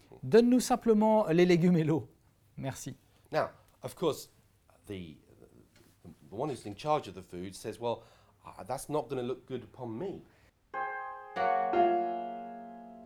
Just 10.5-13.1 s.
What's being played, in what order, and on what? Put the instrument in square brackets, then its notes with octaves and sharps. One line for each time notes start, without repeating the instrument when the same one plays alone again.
[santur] G#4 C5 G5
[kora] F#3 A#3 F#4
[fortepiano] F4 [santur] E5 G#5